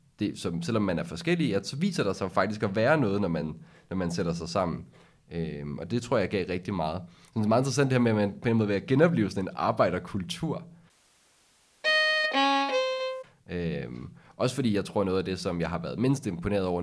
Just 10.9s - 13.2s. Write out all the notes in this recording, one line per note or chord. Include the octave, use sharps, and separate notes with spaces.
D#5
C#4
C5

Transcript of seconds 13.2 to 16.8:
Øhm, også fordi jeg tror noget af det, som jeg har været mindst imponeret over,